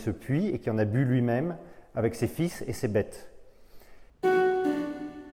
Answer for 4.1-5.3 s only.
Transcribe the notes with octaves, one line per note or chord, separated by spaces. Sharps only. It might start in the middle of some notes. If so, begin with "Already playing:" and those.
F#4
D4